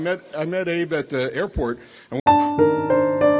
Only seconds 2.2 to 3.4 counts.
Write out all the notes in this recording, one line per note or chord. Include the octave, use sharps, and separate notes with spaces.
D4 A5
D#3 A#4
D4 C5
D4 D5